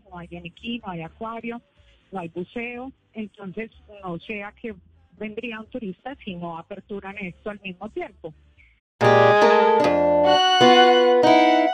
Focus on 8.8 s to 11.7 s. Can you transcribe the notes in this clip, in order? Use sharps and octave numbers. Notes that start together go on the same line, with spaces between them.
A#2 G#3 G4
A3 A4 A#4
F2 D4
F#4 F#6
B3 F4
D#4 E4 F#5